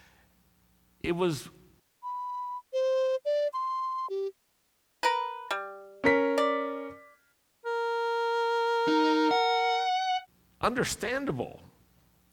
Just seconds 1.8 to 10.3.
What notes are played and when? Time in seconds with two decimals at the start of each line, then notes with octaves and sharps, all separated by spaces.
2.03 B5
2.73 C5
3.25 D5
3.53 C6
4.10 G4
5.03 A#4 B4
5.51 G3
6.04 C#4 A#4 B6
6.38 D5
7.66 A#4
8.88 D#4
9.31 F#5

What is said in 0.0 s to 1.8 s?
It was